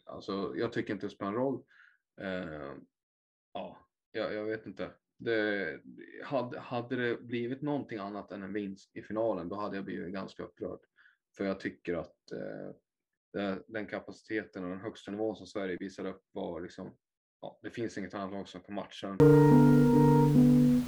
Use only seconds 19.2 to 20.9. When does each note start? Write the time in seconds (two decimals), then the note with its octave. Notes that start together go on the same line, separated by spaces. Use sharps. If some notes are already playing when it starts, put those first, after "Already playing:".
Already playing: D3 A#4
19.51 B3
19.93 D3
20.35 B3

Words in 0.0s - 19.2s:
Alltså, jag tycker inte det spelar någon roll. Eh, Ja, jag, jag vet inte. Det, hade, hade det blivit någonting annat än en vinst i finalen, då hade jag blivit ganska upprörd. För jag tycker att eh, den kapaciteten och den högsta nivån som Sverige visade upp var liksom, ja, det finns inget annat lag som kan matcha.